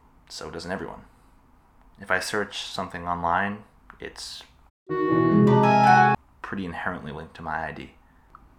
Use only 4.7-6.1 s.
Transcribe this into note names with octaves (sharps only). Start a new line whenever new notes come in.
D#3 F#4
B2 E3
C3 F3 G#3
G4 B4 D#5 A5 A#5
A#4 E5 G#5
F#4 A4 G5 F#6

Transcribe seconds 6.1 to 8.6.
pretty inherently linked to my ID.